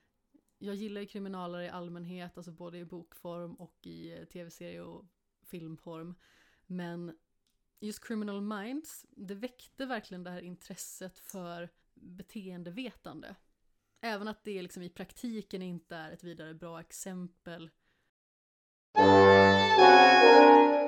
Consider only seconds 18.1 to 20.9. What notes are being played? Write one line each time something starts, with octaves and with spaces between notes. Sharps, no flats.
G2 A4 A5
C#3 C4 F#4 G#5
C4 D4 A#4